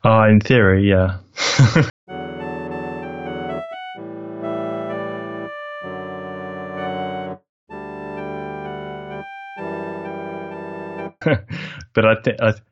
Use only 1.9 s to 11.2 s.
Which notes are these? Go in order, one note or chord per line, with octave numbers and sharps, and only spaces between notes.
E2 D3 F#3 F#5
A5
A5
G5
F#5
E5
F#5
A2 E3 G3
E5
D5
F#2 D3 F#3
F#5
D2 D3 G3 A5
G5
F#5
G5
F#2 E3 G3 A5
G5
A5
G5